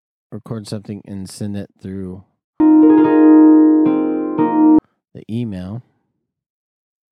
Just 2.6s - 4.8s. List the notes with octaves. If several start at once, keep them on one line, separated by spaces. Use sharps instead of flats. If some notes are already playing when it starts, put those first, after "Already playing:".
Already playing: C4 D#4 F4
A#4
G#4
F4
D#4 G#4
C4 F4
A#3 D#4